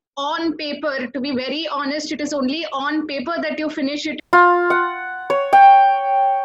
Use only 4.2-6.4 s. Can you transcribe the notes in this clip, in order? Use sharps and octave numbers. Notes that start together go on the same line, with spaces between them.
F4
F#5
C#5
G5